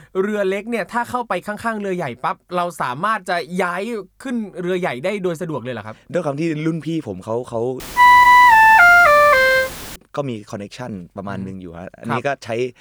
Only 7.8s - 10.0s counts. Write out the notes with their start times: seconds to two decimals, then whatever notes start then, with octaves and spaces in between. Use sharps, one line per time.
7.98 B5
8.25 B5
8.52 A5
8.78 F5
9.06 D5
9.33 C5